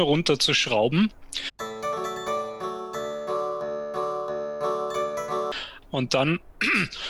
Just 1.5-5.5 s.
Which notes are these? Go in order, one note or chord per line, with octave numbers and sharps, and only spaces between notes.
A2 E5 A5
D5 F#5
F#3 A3
E5 A5
A5
A2 D5 F#5
F#3 A3
D2 E5 A5
D3 F#3
D2
D3 F#3
D2
D3 F#3 A3
A5
D2 D5 F#5
B4 E5
D3 F#3 A3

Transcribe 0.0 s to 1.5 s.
runterzuschrauben.